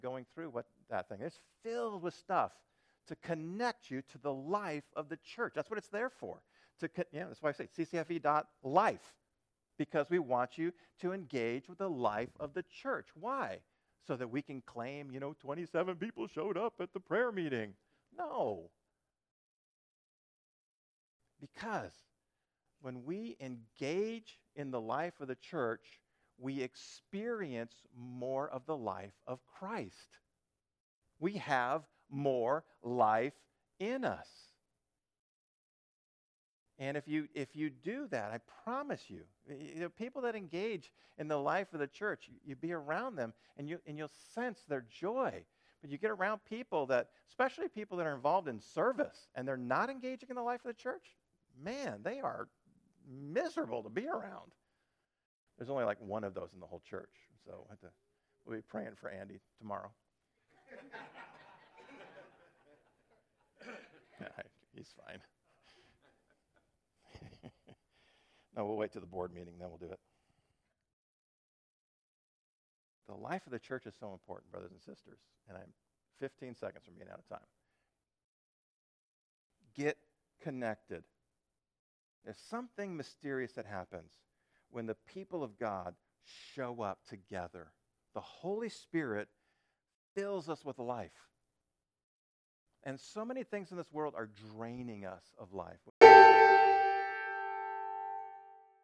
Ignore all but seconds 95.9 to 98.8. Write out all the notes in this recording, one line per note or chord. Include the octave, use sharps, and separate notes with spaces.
G4 A4